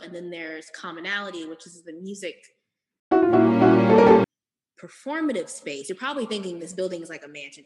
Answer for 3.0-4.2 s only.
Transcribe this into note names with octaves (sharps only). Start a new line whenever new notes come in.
E4 F#4
F4
A#2 G3 A#3 C#4 E4 F#4
E4 F#4
A4
A#4
G4 A4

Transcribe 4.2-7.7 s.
performative space. You're probably thinking this building is like a mansion.